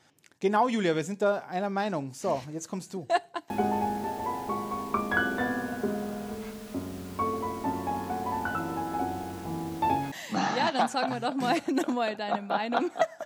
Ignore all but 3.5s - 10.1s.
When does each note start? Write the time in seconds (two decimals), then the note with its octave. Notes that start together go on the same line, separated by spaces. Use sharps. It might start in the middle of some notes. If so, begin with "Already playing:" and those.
Already playing: G#2 G#5 A5
3.58 G#3 F#5
3.71 A5
3.81 G#5
4.04 G#3 A5
4.19 A5
4.26 B5
4.48 G#3 C#6
4.71 C#6
4.94 G#3 D6
5.11 G#6
5.17 F#6
5.38 B3 A6
5.83 G#3
6.29 A3
6.74 F#2
7.19 A3 C#6
7.42 B5
7.64 F#2 A5
7.87 G#5
8.10 A3 F#5
8.26 B5
8.32 A5
8.45 F#6
8.54 E3 E6
8.77 G#5
8.93 G#5
8.99 F#2 F#5
9.45 E3
9.82 A5
9.90 C#3 G#5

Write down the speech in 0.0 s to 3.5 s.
Genau, Julia, wir sind da einer Meinung. So, jetzt kommst du.